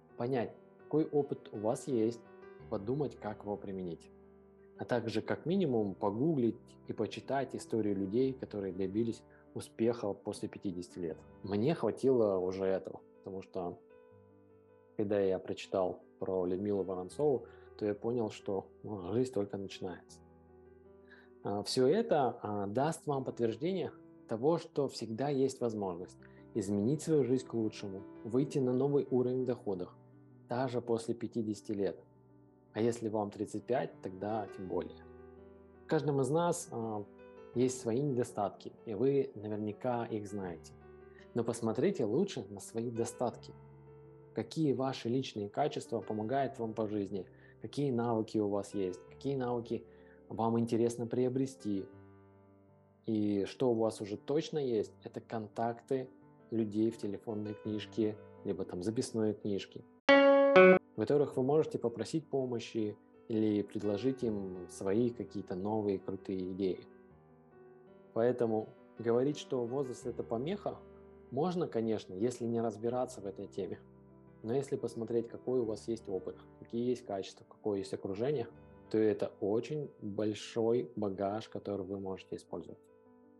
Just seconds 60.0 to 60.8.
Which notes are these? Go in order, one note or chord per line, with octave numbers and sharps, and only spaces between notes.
C#4
F#3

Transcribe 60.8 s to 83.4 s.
в которых вы можете попросить помощи или предложить им свои какие-то новые крутые идеи. Поэтому говорить, что возраст это помеха, можно, конечно, если не разбираться в этой теме. Но если посмотреть, какой у вас есть опыт, какие есть качества, какое есть окружение, то это очень большой багаж, который вы можете использовать.